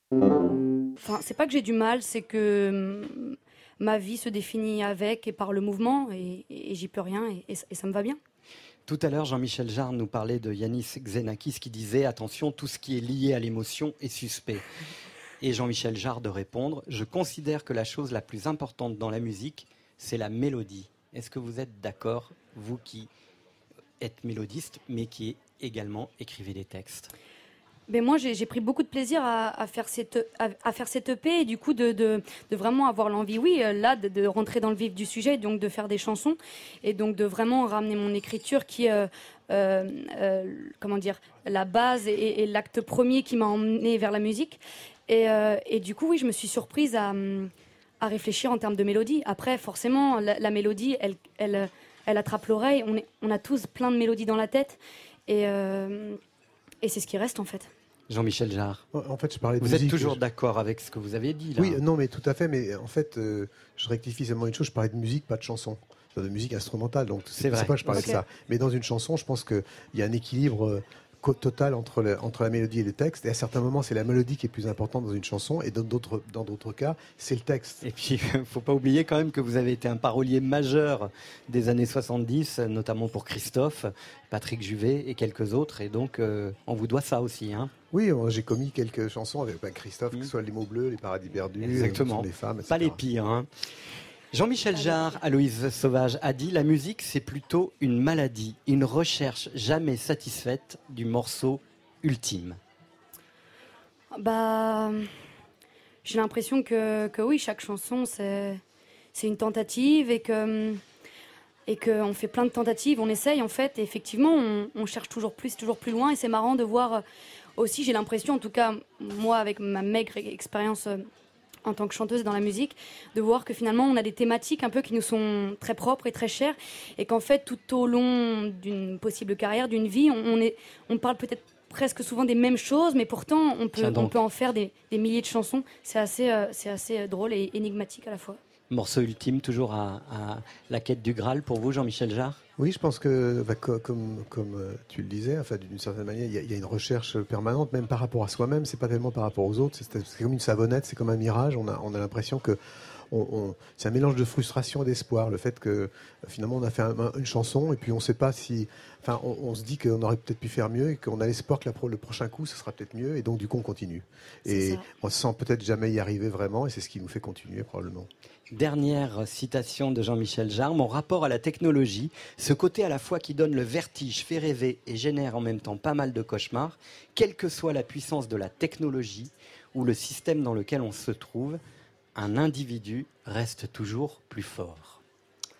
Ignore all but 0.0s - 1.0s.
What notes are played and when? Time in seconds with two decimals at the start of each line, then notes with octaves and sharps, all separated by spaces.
0.12 C3
0.21 G2
0.30 D3
0.39 F2
0.48 C3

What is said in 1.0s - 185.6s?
enfin, c'est pas que j'ai du mal, c'est que hum, ma vie se définit avec et par le mouvement, et, j'y peux rien, et, et ça- et ça me va bien. Tout à l'heure, Jean-Michel Jarre nous parlait de Yanis Xenakis qui disait attention, tout ce qui est lié à l'émotion est suspect. Et Jean-Michel Jarre de répondre je considère que la chose la plus importante dans la musique, c'est la mélodie. Est-ce que vous êtes d'accord, vous qui êtes mélodiste, mais qui également écrivez des textes Mais moi, j'ai pris beaucoup de plaisir à, faire cette à, faire cette EP et du coup de, de, vraiment avoir l'envie, oui, euh, là, de, rentrer dans le vif du sujet, donc de faire des chansons et donc de vraiment ramener mon écriture qui, euh, euh, euh, comment dire, la base et, l'acte premier qui m'a emmené vers la musique. Et, et du coup, oui, je me suis surprise à hum, à réfléchir en termes de mélodie. Après, forcément, la, la mélodie, elle, elle, elle attrape l'oreille. On, est, on a tous plein de mélodies dans la tête. Et, euh, et c'est ce qui reste, en fait. Jean-Michel Jarre. En fait, je parlais de Vous musique. êtes toujours Je- d'accord avec ce que vous avez dit là Oui, non, mais tout à fait. Mais en fait, euh, je rectifie seulement une chose. Je parlais de musique, pas de chanson. De musique instrumentale. Donc, C'est c'est vrai. c'est pas que je parlais de ça. Mais dans une chanson, je pense qu'il y a un équilibre euh, co- total entre, le- entre la mélodie et le texte. Et à certains moments, c'est la mélodie qui est plus importante dans une chanson. Et dans d'autres, dans d'autres cas, c'est le texte. Et puis, faut pas oublier quand même que vous avez été un parolier majeur des années 70, notamment pour Christophe, Patrick Juvet et quelques autres. Et donc, euh, on vous doit ça aussi. Hein Oui, euh, j'ai commis quelques chansons avec bah, Christophe, que ce soit Les mots bleus, Les paradis perdus, euh, Exactement. Sur les femmes, etc. Pas les pires. Hein. Jean-Michel Jarre, Aloïse Sauvage, a dit La musique, c'est plutôt une maladie, une recherche jamais satisfaite du morceau ultime. Bah, j'ai l'impression que, que oui, chaque chanson, c'est, c'est une tentative et que, et qu'on fait plein de tentatives, on essaye en fait, et effectivement, on, on cherche toujours plus, toujours plus loin, et c'est marrant de voir euh, aussi, j'ai l'impression, en tout cas, moi, avec ma maigre expérience euh, en tant que chanteuse dans la musique, de voir que finalement, on a des thématiques un peu qui nous sont très propres et très chères, et qu'en fait, tout au long d'une possible carrière, d'une vie, on, est, on parle peut-être presque souvent des mêmes choses, mais pourtant, on peut, on peut en faire des, des milliers de chansons. C'est assez, euh, c'est assez euh, drôle et énigmatique à la fois. Morceau ultime, toujours à, à la quête du Graal pour vous, Jean-Michel Jarre? Oui, je pense que, bah, co- comme, comme euh, tu le disais, enfin, d'une certaine manière, il y, a, il y a une recherche permanente, même par rapport à soi-même. C'est pas tellement par rapport aux autres. C'est comme une savonnette, c'est comme un mirage. On a, on a l'impression que on, on- c'est un mélange de frustration et d'espoir. Le fait que euh, finalement on a fait un- un- une chanson et puis on sait pas si, enfin, on, on se dit qu'on aurait peut-être pu faire mieux et qu'on a l'espoir que la pro- le prochain coup ce sera peut-être mieux et donc du coup on continue. Et ça. on se sent peut-être jamais y arriver vraiment et c'est ce qui nous fait continuer probablement. Dernière citation de Jean-Michel Jarre, mon rapport à la technologie, ce côté à la fois qui donne le vertige, fait rêver et génère en même temps pas mal de cauchemars, quelle que soit la puissance de la technologie ou le système dans lequel on se trouve, un individu reste toujours plus fort.